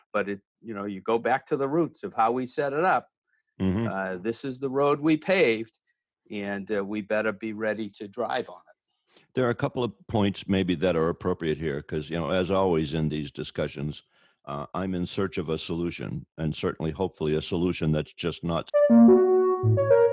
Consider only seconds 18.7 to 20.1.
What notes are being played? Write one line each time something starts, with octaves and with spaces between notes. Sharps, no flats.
D5
A#3
F#4
A2
C#5
A#4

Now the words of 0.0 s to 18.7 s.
But it, you know, you go back to the roots of how we set it up. Mm-hmm. Uh, this is the road we paved, and uh, we better be ready to drive on it. There are a couple of points maybe that are appropriate here because you know, as always in these discussions, uh, I'm in search of a solution, and certainly, hopefully, a solution that's just not